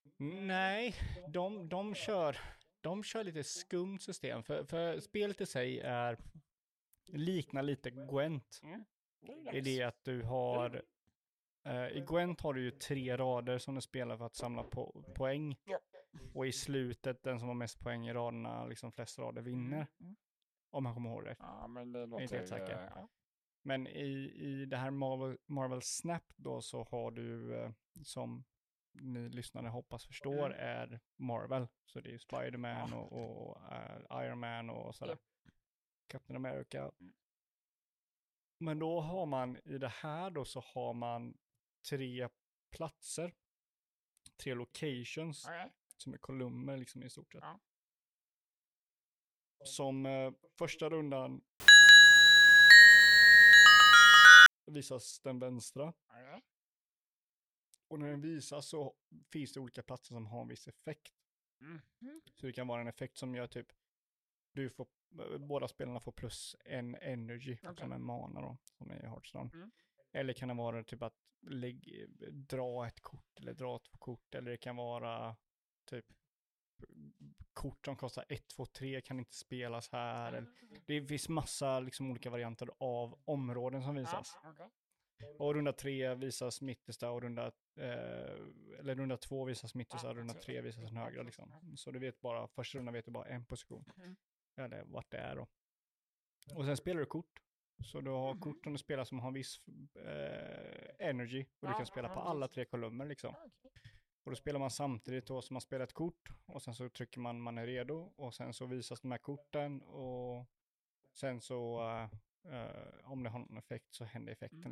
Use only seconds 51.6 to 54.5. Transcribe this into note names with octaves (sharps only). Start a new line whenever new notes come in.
G#6
G#6
A#6
G#6
D#6
D#6
F6
D#6
F#6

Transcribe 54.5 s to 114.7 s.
visas den vänstra. Okej. Och när den visas så finns det olika platser som har en viss effekt. Mhm. Så det kan vara en effekt som gör typ, du får, eh, båda spelarna får plus en energy, Okej. som en mana då, som är i Hearthstone. Mm. Eller kan det vara typ att lägg, dra ett kort eller dra två kort, eller det kan vara typ kort som kostar 1, 2, 3 kan inte spelas här. Eller, det finns massa liksom olika varianter av områden som visas. Ja, okej. Och runda tre visas mittersta och runda, eh, eller runda två visas mittersta Ja, runda så- tre visas den högra liksom. Så du vet bara, första rundan vet du bara en position. Mm. Eller vart det är då. Och sen spelar du kort. Så du har Mhm. kort som du spelar som har en viss eh, energy. Och du kan spela på alla tre kolumner liksom. Okej. Och då spelar man samtidigt då som man spelar ett kort. Och sen så trycker man man är redo. Och sen så visas de här korten. Och sen så eh, eh, om det har någon effekt så händer effekten Mm.